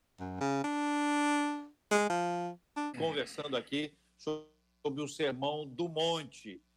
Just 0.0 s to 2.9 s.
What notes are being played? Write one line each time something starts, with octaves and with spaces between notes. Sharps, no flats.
F#2
C#3
D4
G#3
F3
D4